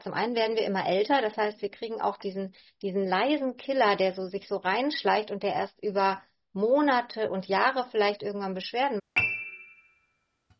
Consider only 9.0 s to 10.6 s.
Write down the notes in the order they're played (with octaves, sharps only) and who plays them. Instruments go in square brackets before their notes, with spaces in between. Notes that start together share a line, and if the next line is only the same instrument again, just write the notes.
[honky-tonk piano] D7 E7